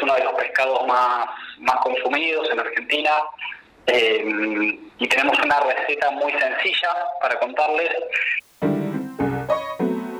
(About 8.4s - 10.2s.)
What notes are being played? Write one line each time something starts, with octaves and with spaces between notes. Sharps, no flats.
D3 D#3 G3 G#3 D4 E4
C4
C2 F#2 G#4 A4
C#5 D#5 B5 C#6
F#3 A3 B3 C4